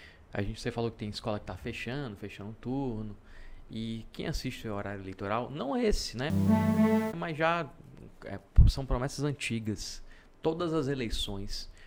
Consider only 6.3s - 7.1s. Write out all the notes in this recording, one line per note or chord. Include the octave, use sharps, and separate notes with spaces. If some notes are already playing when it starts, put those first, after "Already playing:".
Already playing: G2 E3
A3
A3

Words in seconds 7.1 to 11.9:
Mas já é, são promessas antigas. Todas as eleições